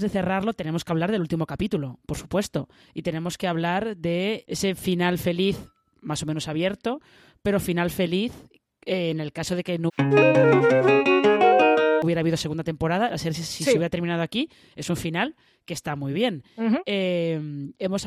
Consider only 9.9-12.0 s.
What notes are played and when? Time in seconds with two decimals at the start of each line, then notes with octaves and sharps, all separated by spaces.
9.99 C#3
10.11 G#4
10.17 D#4
10.22 C5
10.34 C#3 C5
10.44 A#4
10.52 C4 F#4
10.62 A#4
10.70 C3 C5
10.82 F#4
10.87 C#4 G#4
11.06 C#4 F#4
11.23 G#3 G#4
11.41 F#4 A#4
11.52 C5
11.59 D#4 A#4
11.77 D#4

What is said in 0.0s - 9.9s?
de cerrarlo tenemos que hablar del último capítulo, por supuesto, y tenemos que hablar de ese final feliz, más o menos abierto, pero final feliz eh, en el caso de que no